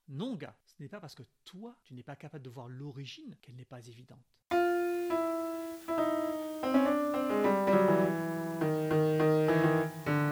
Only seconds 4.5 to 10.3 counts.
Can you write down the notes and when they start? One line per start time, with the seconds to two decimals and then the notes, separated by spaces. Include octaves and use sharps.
4.51 F4
5.10 E4
5.88 E4
5.98 D#4
6.63 C4
6.74 C#4
6.85 D4
7.14 C4
7.30 G#3
7.44 G3
7.67 G3
7.73 F#3
7.88 E3
8.61 D#3
8.91 D#3
9.19 D#3
9.48 E3
9.63 D#3
10.06 D3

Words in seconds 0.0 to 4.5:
Non, gars, ce n'est pas parce que toi, tu n'es pas capable de voir l'origine qu'elle n'est pas évidente.